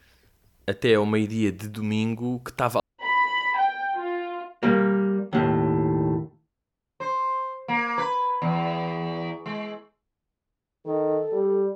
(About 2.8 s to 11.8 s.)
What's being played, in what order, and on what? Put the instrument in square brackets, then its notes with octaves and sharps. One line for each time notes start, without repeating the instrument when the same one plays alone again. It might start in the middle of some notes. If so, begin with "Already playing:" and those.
[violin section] B5
G5
F4
[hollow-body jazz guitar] G3 A#3
D#2 A2
[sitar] C5
A#3
B4
E2
G#3
[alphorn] D#3 [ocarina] A4
[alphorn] G3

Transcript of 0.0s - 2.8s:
até ao meio-dia de domingo que estava